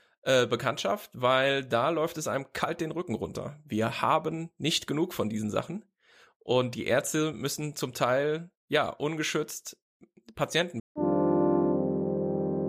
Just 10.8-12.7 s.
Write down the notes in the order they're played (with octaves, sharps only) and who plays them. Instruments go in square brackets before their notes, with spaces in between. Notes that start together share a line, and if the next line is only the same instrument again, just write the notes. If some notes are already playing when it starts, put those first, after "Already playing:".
[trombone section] F2 D#3 G3 C4 D4 F4